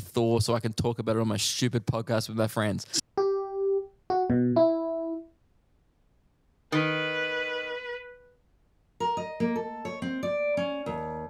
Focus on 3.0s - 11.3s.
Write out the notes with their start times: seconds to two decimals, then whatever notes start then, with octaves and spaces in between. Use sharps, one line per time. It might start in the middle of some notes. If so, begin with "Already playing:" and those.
3.18 G4
4.10 F#4
4.30 B2
4.56 E4
6.72 D#3 B4
9.00 A#4
9.17 D#5
9.40 A#3
9.55 A4
9.85 C#5
10.02 C4
10.23 D5
10.57 C#4
10.86 D#2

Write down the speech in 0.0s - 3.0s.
Thor so I can talk about it on my stupid podcast with my friends.